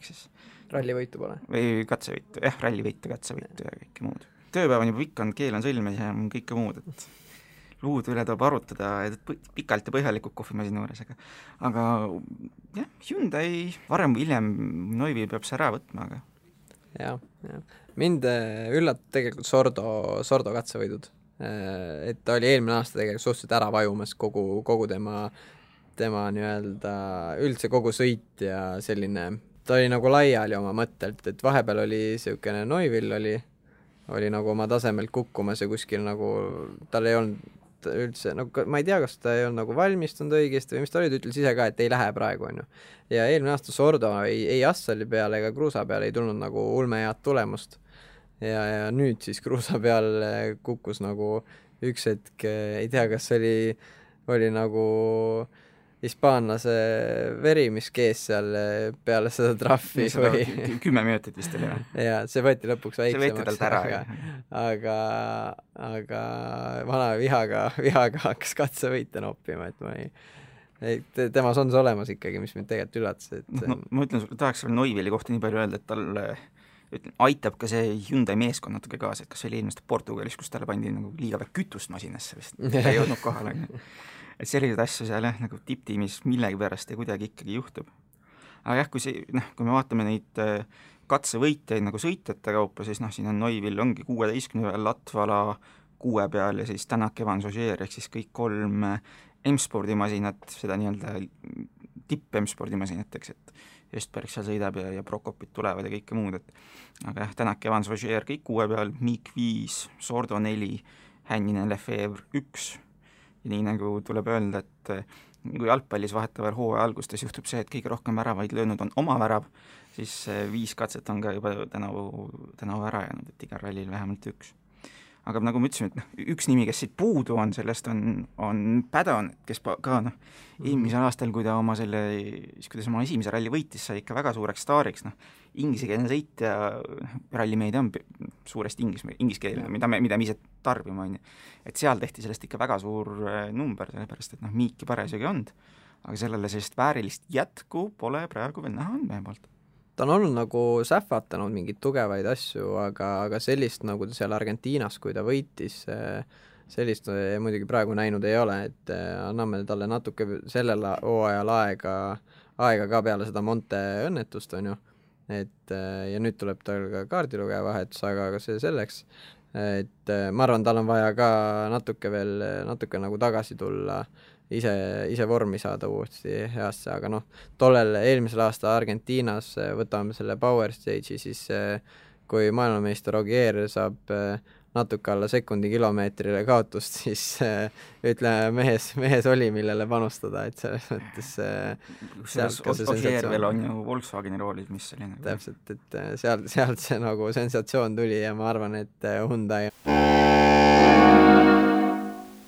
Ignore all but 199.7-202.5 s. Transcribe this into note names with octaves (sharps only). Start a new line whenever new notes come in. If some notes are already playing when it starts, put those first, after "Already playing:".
D2 E5 G5
G#3 A#3 C4 D#4 F#4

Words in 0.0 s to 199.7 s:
ehk siis rallivõitu pole? või katsevõitu, jah, rallivõitu, katsevõitu ja kõike muud. tööpäev on juba pikk olnud, keel on sõlmes ja kõike muud, et luude üle tuleb arutada pikalt ja põhjalikult kohvimasina juures, aga aga jah, Hyundai varem või hiljem Neuvill peab see ära võtma, aga jah, jah. mind äh, üllatab tegelikult Sordo, Sordo katsevõidud et ta oli eelmine aasta tegelikult suhteliselt ära vajumas kogu, kogu tema, tema nii-öelda üldse kogu sõit ja selline, ta oli nagu laiali oma mõttelt, et vahepeal oli niisugune Neuvill oli, oli nagu oma tasemelt kukkumas ja kuskil nagu tal ei olnud üldse, no ma ei tea, kas ta ei olnud nagu valmistunud õigesti või mis ta oli, ta ütles ise ka, et ei lähe praegu, on ju. ja eelmine aasta Sordo ei, ei Assali peale ega Kruusa peale ei tulnud nagu ulmehead tulemust ja, ja nüüd siis kruusa peal kukkus nagu üks hetk, ei tea, kas oli, oli nagu hispaanlase veri, mis kees seal peale seda trahvi või kümme minutit vist oli või? jaa, see võeti lõpuks väiksemaks. jah. aga, aga vana vihaga, vihaga hakkas katsevõite noppima, et ma ei et temas on see olemas ikkagi, mis mind tegelikult üllatas, et no, ma ütlen, tahaks veel Neuvilli kohta nii palju öelda, et tal ütleme, aitab ka see Hyundai meeskond natuke kaasa, et kas see oli eelmine aasta Portugalis, kus talle pandi nagu liiga vähe kütust masinasse vist, ta ei jõudnud kohale, on ju. et selliseid asju seal jah, nagu tipptiimis millegipärast ja kuidagi ikkagi juhtub. aga jah, kui see, noh, kui me vaatame neid äh, katsevõitjaid nagu sõitjate kaupa, siis noh, siin on Neuvill ongi kuueteistkümne peal, Latvala kuue peal ja siis Tänak, Evans, Ogier ehk siis kõik kolm äh, M-spordi masinat, seda nii-öelda tipp M-spordi masinat, eks, et Östberg seal sõidab ja, ja Prokopid tulevad ja kõike muud, et aga jah, Tänak, Evans, Roger kõik kuue peal, Miik viis, Sordo neli, Hänninen, Lefebvre üks. Ja nii nagu tuleb öelda, et eh, kui jalgpallis vahetevahel hooaja algustes juhtub see, et kõige rohkem väravaid löönud on oma värav, siis eh, viis katset on ka juba tänavu, tänavu ära jäänud, et igal rallil vähemalt üks aga nagu me ütlesime, et noh, üks nimi, kes siit puudu on, sellest on, on Padon, kes ka noh, eelmisel aastal, kui ta oma selle, siis kui ta oma esimese ralli võitis, sai ikka väga suureks staariks, noh, inglisekeelne sõitja, noh, rallimeedia on suuresti inglis, ingliskeelne, mida me, mida me ise tarbime, on ju. et seal tehti sellest ikka väga suur äh, number, sellepärast et noh, Miiki parasjagu ei olnud, aga sellele sellist väärilist jätku pole praegu veel näha olnud meie poolt ta on olnud nagu sähvatanud mingeid tugevaid asju, aga, aga sellist, nagu ta seal Argentiinas, kui ta võitis, sellist muidugi praegu näinud ei ole, et eh, anname talle natuke sellel hooajal aega, aega ka peale seda Monte õnnetust, on ju, et ja nüüd tuleb tal ka kaardilugeja vahetus, aga, aga see selleks, et ma arvan, tal on vaja ka natuke veel, natuke nagu tagasi tulla, ise, ise vormi saada uuesti heasse, aga noh, tollel eelmisel aastal Argentiinas, võtame selle Power Stage'i, siis kui maailmameister Ogier saab natuke alla sekundi kilomeetrile kaotust, siis äh, ütleme, mehes, mehes oli, millele panustada, et selles mõttes kusjuures Ogier veel on ju Volkswageni roolis, mis oli nagu täpselt, et äh, sealt, sealt see nagu sensatsioon tuli ja ma arvan, et äh, Hyundai